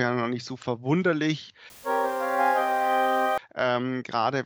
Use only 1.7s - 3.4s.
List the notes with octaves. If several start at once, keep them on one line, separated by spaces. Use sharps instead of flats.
C4 G4 A#4 C#5
C5
C#5 F5
F5 G#5
C4 G4 D#5 G5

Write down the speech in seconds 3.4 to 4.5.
Ähm, gerade